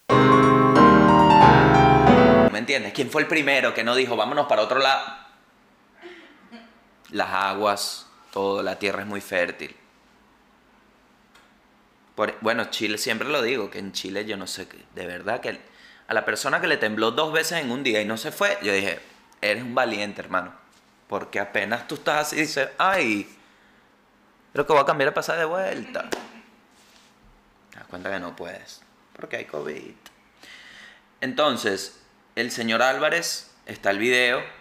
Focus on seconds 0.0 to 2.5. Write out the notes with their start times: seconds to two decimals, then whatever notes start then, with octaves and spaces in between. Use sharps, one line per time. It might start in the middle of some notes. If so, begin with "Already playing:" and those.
0.10 C3 D#3 G#3 C4 C#6
0.21 C6
0.32 C#6
0.43 C#6
0.75 D#2 D#3 G3 C6
1.08 A#5
1.19 A#5
1.30 A5
1.41 C#2 C3 D#3 G#5
1.74 G5
2.07 A2 F#3 B3 F#5
2.17 E5